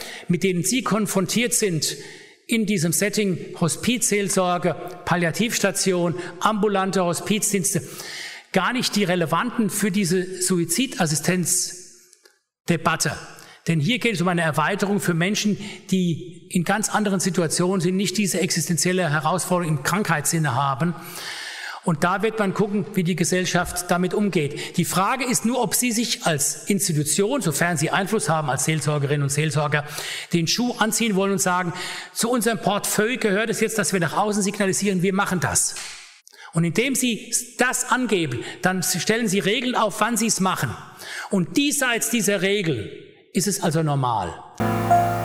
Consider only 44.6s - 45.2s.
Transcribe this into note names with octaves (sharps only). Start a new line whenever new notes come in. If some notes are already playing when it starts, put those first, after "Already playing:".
Already playing: A1 A2 F3 B3 F4
F5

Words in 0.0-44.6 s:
mit denen Sie konfrontiert sind, in diesem Setting Hospizseelsorge, Palliativstation, ambulante Hospizdienste, gar nicht die relevanten für diese Suizidassistenzdebatte. Denn hier geht es um eine Erweiterung für Menschen, die in ganz anderen Situationen sind, nicht diese existenzielle Herausforderung im Krankheitssinne haben. Und da wird man gucken, wie die Gesellschaft damit umgeht. Die Frage ist nur, ob Sie sich als Institution, sofern Sie Einfluss haben als Seelsorgerinnen und Seelsorger, den Schuh anziehen wollen und sagen, zu unserem Portfolio gehört es jetzt, dass wir nach außen signalisieren, wir machen das. Und indem Sie das angeben, dann stellen Sie Regeln auf, wann Sie es machen. Und diesseits dieser Regel ist es also normal.